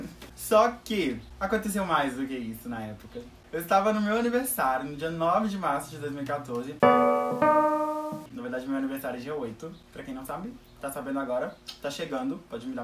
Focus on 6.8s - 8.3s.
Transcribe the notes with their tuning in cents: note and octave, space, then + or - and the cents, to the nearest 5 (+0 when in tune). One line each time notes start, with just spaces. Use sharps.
B3 +0 A4 +0 D5 -45
D#4 -30 D5 +40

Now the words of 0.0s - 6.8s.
Só que aconteceu mais do que isso na época. Eu estava no meu aniversário, no dia 9 de março de 2014.